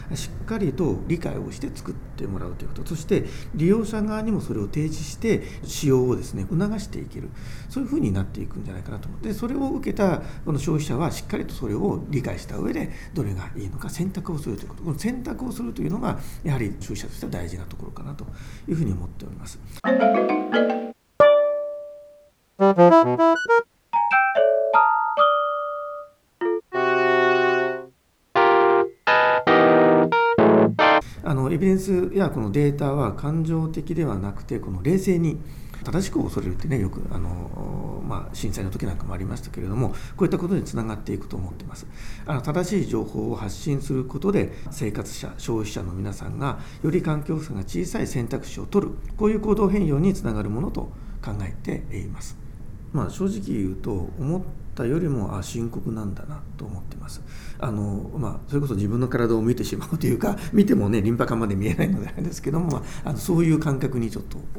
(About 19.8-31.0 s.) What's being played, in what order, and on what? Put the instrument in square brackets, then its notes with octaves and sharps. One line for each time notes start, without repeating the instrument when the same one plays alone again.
[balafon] G3 A#3 C4 C5 C#5
G#3 A4 E5 F5
E4 F#4 B4 D#5
D#4 F#5
A#3 B3 A4 B4 D5 D#5
G5
[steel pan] D5
[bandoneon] G3
F3
E4
B2
E4
F#6
A#4
[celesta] G#5 A#5
G5 E6 G6 D7 E7
A4 C#5 D5 E5
A5 A#5 D#6 F6
D5 D6 D#6 F6 G7
F4 A4
[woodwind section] C3 F#4
[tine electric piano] F4 G4 A#4
B4 D#5 G#5 A5 F6
E3 B3 D#4 G4 A#4 D#5
A#4
A2 E3 F#3 G#3 A3
D#4 A4 D5 F5 G5 C6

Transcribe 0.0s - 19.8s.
しっかりと理解をして作ってもらうということ。そして利用者側にもそれを提示して使用をですね促していける。そういうふうになっていくんじゃないかなと思って。それを受けたこの消費者はしっかりとそれを理解した上でどれがいいのか選択をするということ。この選択をするというのがやはり消費者としては大事なところかなというふうに思っております。